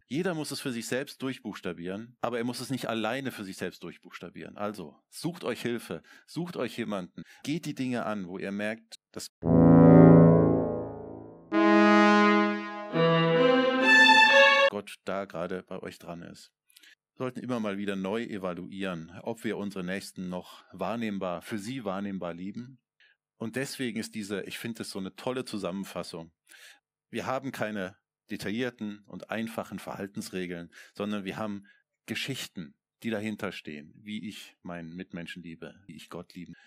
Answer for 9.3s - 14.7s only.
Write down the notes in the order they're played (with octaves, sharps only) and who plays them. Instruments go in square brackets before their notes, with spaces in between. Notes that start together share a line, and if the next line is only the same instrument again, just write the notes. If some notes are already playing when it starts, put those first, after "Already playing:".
[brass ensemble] A1 [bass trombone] E2
[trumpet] G#3 [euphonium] E4
[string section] E3
C4
A5
C#5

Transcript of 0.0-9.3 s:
Jeder muss es für sich selbst durchbuchstabieren, aber er muss es nicht alleine für sich selbst durchbuchstabieren. Also, sucht euch Hilfe, sucht euch jemanden, geht die Dinge an, wo ihr merkt, dass